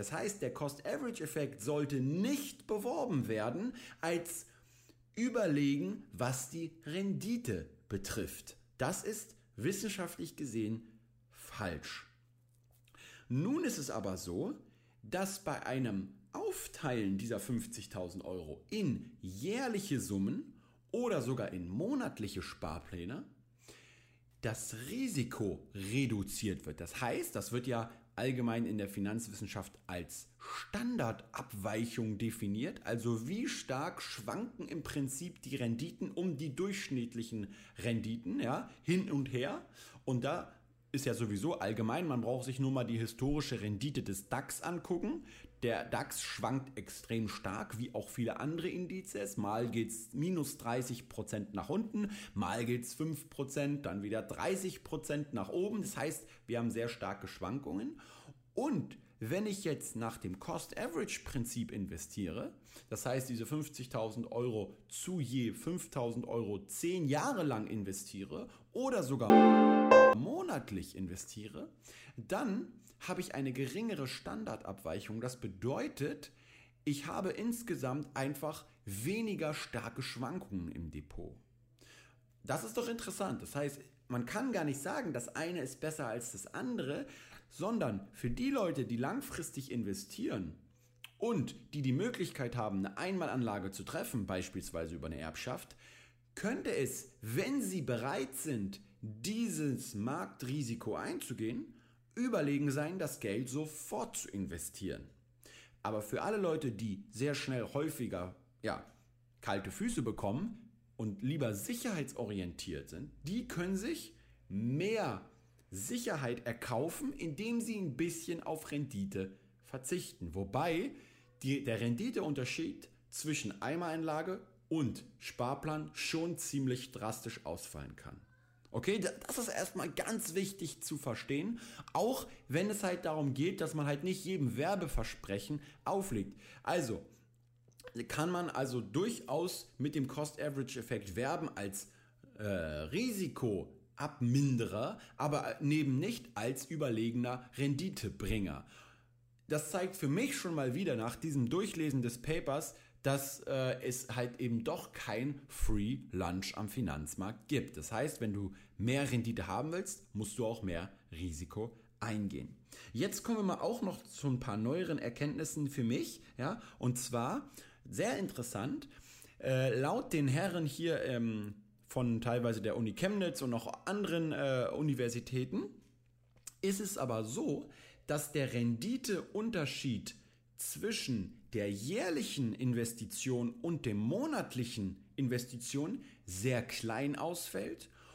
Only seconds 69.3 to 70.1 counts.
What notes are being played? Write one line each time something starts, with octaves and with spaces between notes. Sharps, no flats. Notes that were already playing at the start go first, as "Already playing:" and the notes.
Already playing: A3 D4 F4 G4 A4 C5
C5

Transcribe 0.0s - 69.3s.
Das heißt, der Cost-Average-Effekt sollte nicht beworben werden als überlegen, was die Rendite betrifft. Das ist wissenschaftlich gesehen falsch. Nun ist es aber so, dass bei einem Aufteilen dieser 50.000 Euro in jährliche Summen oder sogar in monatliche Sparpläne das Risiko reduziert wird. Das heißt, das wird ja allgemein in der Finanzwissenschaft als Standardabweichung definiert. Also wie stark schwanken im Prinzip die Renditen um die durchschnittlichen Renditen, ja, hin und her. Und da ist ja sowieso allgemein, man braucht sich nur mal die historische Rendite des DAX angucken. Der DAX schwankt extrem stark, wie auch viele andere Indizes. Mal geht's minus 30 Prozent nach unten, mal geht's 5%, dann wieder 30 Prozent nach oben. Das heißt, wir haben sehr starke Schwankungen. Und wenn ich jetzt nach dem Cost-Average-Prinzip investiere, das heißt diese 50.000 Euro zu je 5.000 Euro 10 Jahre lang investiere oder sogar